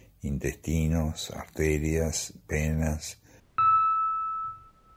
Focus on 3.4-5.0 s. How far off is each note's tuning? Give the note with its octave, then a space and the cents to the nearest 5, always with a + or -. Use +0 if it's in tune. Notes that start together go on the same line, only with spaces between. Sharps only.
E6 -15